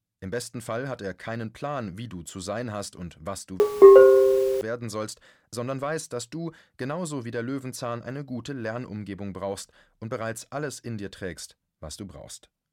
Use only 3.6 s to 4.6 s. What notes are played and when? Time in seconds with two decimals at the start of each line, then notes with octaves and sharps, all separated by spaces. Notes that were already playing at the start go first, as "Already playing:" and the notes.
Already playing: G#4
3.82 G4
3.96 C5